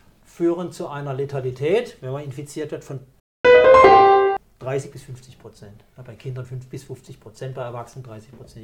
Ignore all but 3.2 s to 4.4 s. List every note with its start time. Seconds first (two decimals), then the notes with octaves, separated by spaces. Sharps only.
3.45 B4
3.54 D#5
3.64 C5
3.74 C6
3.84 G4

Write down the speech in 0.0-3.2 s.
führen zu einer Letalität, wenn man infiziert wird, von